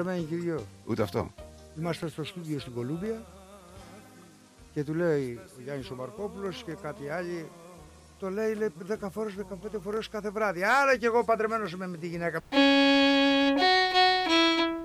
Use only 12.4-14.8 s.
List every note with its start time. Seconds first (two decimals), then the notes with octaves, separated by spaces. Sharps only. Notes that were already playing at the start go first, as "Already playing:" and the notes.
12.53 C#4
13.58 F#4
13.93 F#4
14.28 E4